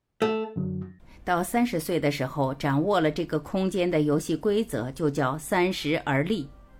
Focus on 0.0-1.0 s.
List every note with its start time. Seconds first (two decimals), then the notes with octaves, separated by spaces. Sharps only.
0.22 A3
0.56 F#2 D3 F#3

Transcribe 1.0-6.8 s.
到三十岁的时候掌握了这个空间的游戏规则，就叫三十而立。